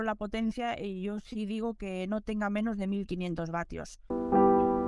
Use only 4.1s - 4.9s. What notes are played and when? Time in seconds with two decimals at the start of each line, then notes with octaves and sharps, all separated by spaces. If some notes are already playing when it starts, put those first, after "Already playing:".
Already playing: G3 B3 E4
4.32 G3 B3 E4 G4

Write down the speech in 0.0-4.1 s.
la potencia, y yo sí digo que no tenga menos de 1500 vatios,